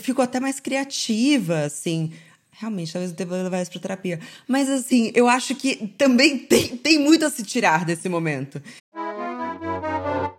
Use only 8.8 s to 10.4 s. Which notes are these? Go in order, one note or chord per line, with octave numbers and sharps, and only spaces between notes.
G#3 E4
B3 F4
F#2 E4
F#2 E4
F#2 D#4
C3 D4
D4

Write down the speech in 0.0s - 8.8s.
fico até mais criativa, assim Realmente, talvez eu deva levar isso pra terapia. Mas assim, eu acho que também tem, tem muito a se tirar desse momento.